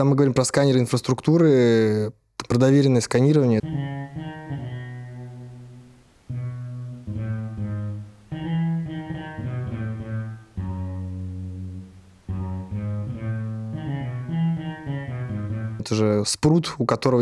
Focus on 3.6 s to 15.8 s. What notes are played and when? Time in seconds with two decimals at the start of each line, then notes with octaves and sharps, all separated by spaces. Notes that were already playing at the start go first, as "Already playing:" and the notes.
3.63 D#3
3.72 C#3
4.16 D#3
4.50 C#3
4.58 B2
6.30 B2
7.07 G#2
7.15 A2
7.57 G#2
8.32 D#3
8.44 E3
8.86 D#3
9.10 E3
9.14 D#3
9.38 A2
9.44 B2
9.67 G#2
9.71 A2
10.00 A2
10.57 F#2
12.29 F#2
12.71 G#2
13.07 B2
13.14 A2
13.73 D#3
13.86 C#3
14.00 B2
14.29 E3
14.57 D#3
14.86 C#3
15.08 B2
15.29 G#2
15.50 A2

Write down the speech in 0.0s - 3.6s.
мы говорим про сканеры инфраструктуры, про доверенное сканирование,